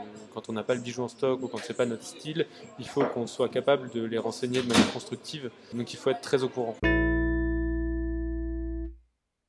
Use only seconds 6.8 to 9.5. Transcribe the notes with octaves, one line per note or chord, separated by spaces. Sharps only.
A#1 E4 A6